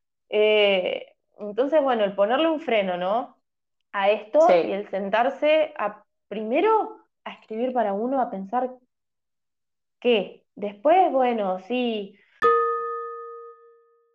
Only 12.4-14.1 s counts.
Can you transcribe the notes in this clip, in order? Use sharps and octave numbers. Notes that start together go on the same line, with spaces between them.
A#4 D#6 A6